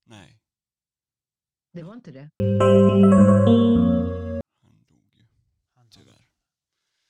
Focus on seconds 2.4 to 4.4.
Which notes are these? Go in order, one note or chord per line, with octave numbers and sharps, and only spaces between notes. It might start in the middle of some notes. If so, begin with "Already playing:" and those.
Already playing: G#2 G3 C5
G3 C5 E5
G3
E5
C#5
G#2 C5
C#5
A#3
F2